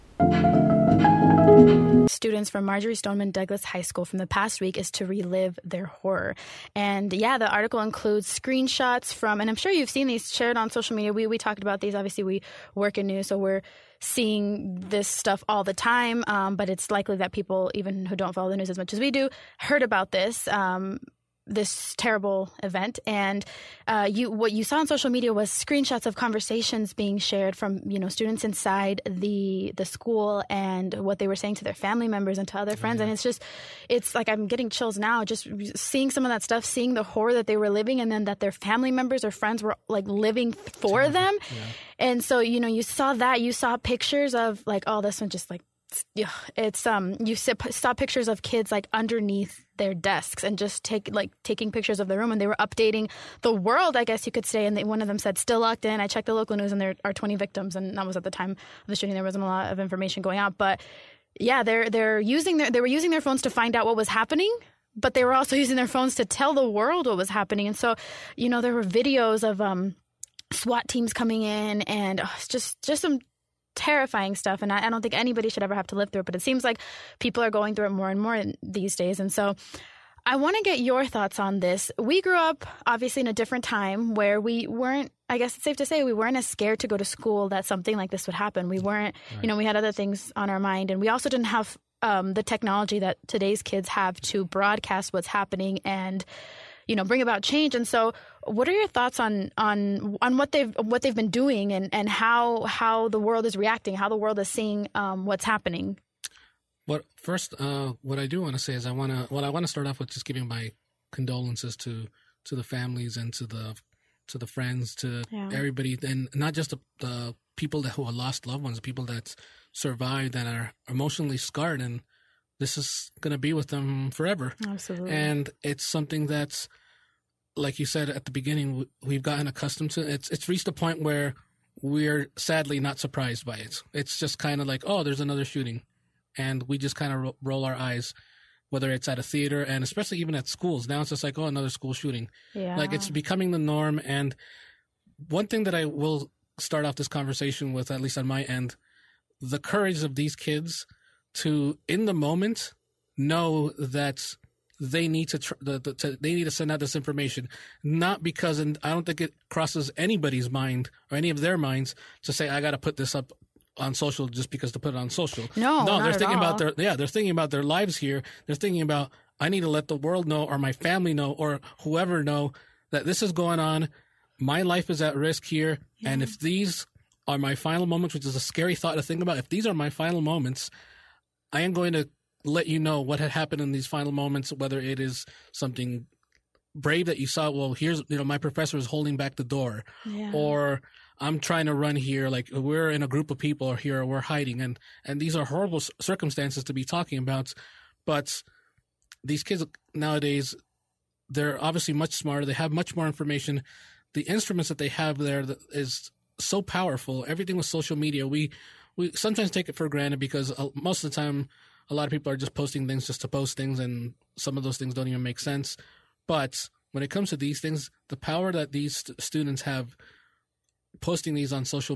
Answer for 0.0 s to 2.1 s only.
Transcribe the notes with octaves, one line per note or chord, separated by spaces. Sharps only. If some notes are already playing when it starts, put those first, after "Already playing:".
F1 F2 D3 F3 F5
F5
F1 F2 D3 F3 E5
E5
G#1 G#2 E3 F5
G#5
G#1 G#2 E3
G#5
E5
G#4
E1 E2 B2
B2